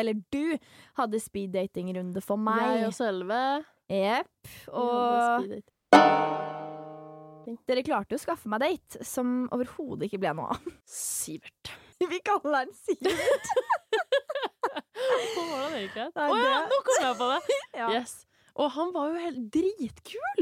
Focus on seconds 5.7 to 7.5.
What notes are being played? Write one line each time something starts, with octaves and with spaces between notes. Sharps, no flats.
D#3 E3 A4 F#5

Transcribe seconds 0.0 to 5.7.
Eller du hadde speeddatingrunde for for Jeg og Sølve Jepp. Og